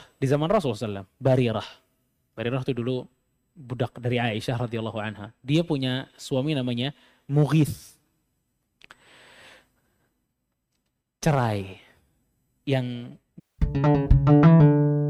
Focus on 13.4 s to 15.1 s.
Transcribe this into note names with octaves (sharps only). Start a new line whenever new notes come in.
D3
C#3
D3
C#3
C#3
D3
E3
D3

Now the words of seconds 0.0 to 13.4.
di zaman Rasulullah SAW. Barirah. Barirah itu dulu budak dari Aisyah radhiyallahu anha. Dia punya suami namanya Mughith. Cerai. Yang